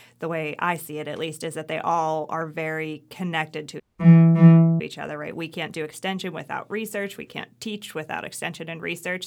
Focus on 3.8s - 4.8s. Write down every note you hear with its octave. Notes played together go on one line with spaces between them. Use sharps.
E3
E3